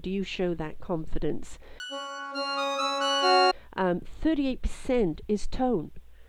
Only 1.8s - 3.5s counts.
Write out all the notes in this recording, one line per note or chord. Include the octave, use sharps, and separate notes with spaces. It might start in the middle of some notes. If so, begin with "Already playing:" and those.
Already playing: F#6
C#4
C#4 F6
D#6
C#4 E6
F#6
F#4 F6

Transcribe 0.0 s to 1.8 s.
Do you show that confidence?